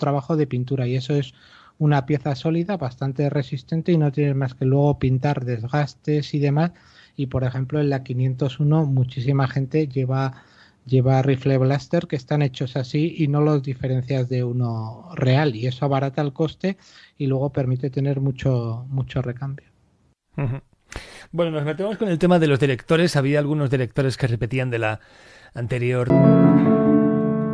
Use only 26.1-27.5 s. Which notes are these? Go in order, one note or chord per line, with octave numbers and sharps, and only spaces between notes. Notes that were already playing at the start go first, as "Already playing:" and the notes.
Already playing: C#3 F3 A#3 E5
A3
D3
A3
D3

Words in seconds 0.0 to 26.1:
trabajo de pintura y eso es una pieza sólida, bastante resistente y no tienes más que luego pintar desgastes y demás. Y por ejemplo en la 501 muchísima gente lleva lleva rifle blaster que están hechos así y no los diferencias de uno real y eso abarata el coste y luego permite tener mucho mucho recambio. Bueno, nos metemos con el tema de los directores. Había algunos directores que repetían de la anterior